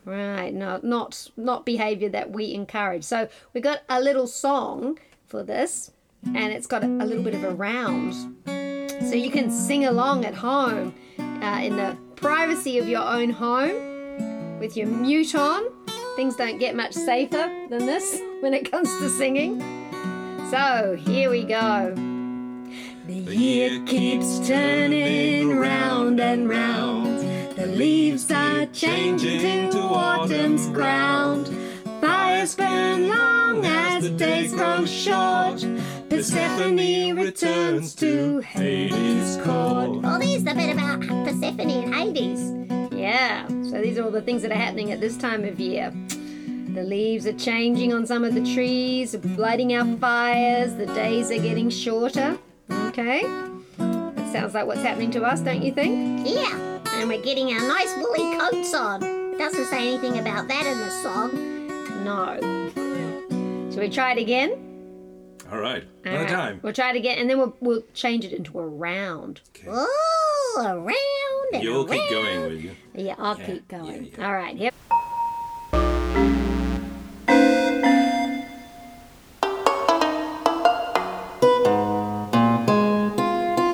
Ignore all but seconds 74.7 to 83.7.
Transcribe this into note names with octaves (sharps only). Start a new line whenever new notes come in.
A#5
B1 F#3 F4
G#3 C#4 G4
A#3 C#4 D#4 B4 C5 F5
B3 C#4 F5
G4
C#5
E4
D#4
E4
F5
F#3
B4
G#2
A#2
G#3
F4
F4